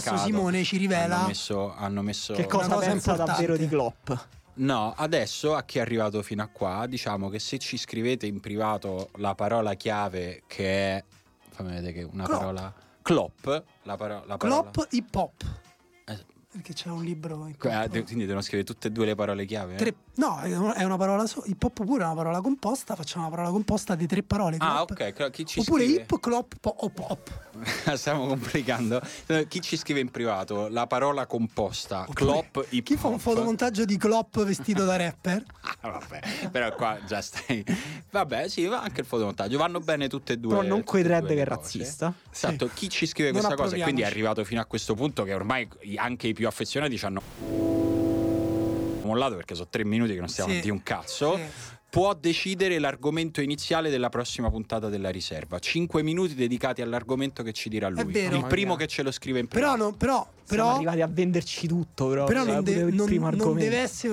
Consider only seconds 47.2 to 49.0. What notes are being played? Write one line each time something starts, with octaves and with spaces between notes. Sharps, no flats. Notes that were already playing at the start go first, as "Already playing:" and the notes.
F#2 A2 C#3 B3 C4 E4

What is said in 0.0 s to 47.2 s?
staccato, Simone ci rivela- Hanno messo, hanno messo Che cosa pensa importante. davvero di Klopp? No, adesso a chi è arrivato fino a qua, diciamo che se ci scrivete in privato la parola chiave che è fammi vedere che una Klopp. parola Klopp, la, paro- la parola Klopp hip hop. Eh, Perché c'è un libro hip eh, hop. de- quindi devono scrivere tutte e due le parole chiave? eh? Tre- no, è una, parola so- hip hop pure è una parola composta. Facciamo una parola composta di tre parole. Ah, Klopp. ok, cl- chi ci Oppure scrive? hip, clop, po- o pop. Stiamo complicando. Eh, Chi ci scrive in privato la parola composta Klopp hip Chi fa un hop? fotomontaggio di Klopp vestito da rapper? Ah, vabbè, però qua già stai. Vabbè, sì, va anche il fotomontaggio. Vanno bene tutte e due. Però non thread due che è razzista. Esatto, chi ci scrive Non questa cosa e quindi è arrivato fino a questo punto che ormai anche i più affezionati ci hanno